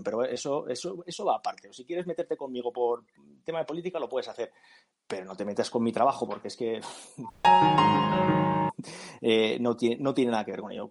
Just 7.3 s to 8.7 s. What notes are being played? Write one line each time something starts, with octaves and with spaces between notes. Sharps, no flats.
F#3 G#5 A#5
D#3
G#2 A#5 C6
G#2
F#3
D#3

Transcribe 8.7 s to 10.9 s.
eh, no, tiene, no tiene nada que ver con ello.